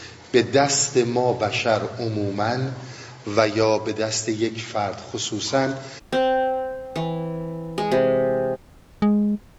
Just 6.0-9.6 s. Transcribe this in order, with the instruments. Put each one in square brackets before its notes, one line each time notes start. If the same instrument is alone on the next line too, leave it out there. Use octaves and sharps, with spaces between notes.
[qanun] C4
E3
G#3
C3
[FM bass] G#3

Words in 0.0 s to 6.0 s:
به دست ما بشر عموما و یا به دست یک فرد خصوصا